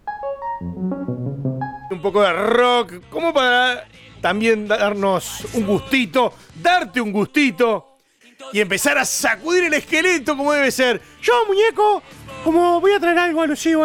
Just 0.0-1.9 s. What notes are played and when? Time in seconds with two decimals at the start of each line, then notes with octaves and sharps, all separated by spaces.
0.07 G#5
0.23 C#5
0.42 A#5
0.61 F2
0.77 F#3
0.92 C#4
1.08 B2
1.26 C#3
1.45 C3
1.61 G#5